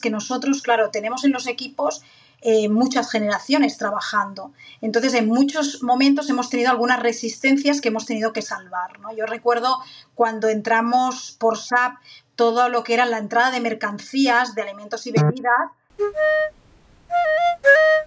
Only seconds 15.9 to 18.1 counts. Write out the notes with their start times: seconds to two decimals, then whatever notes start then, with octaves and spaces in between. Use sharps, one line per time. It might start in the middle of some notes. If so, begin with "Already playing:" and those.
15.99 G#4
16.15 D#5
17.11 F5
17.25 D#5
17.38 F5
17.64 C#5
17.75 D#5